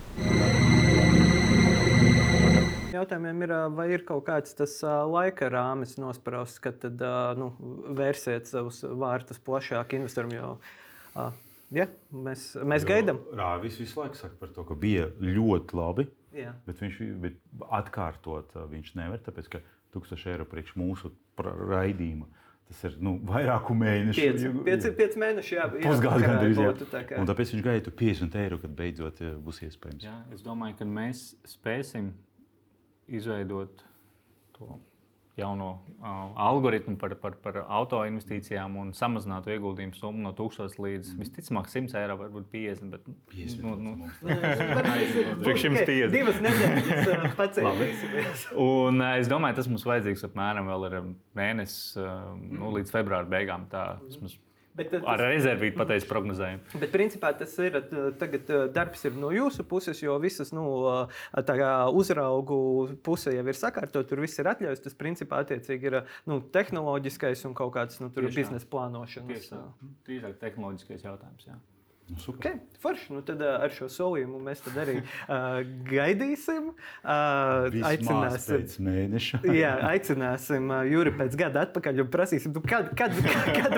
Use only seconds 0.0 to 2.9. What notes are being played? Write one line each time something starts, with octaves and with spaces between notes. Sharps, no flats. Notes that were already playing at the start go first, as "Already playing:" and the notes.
D#2 G#2 B2 F3 B6 C7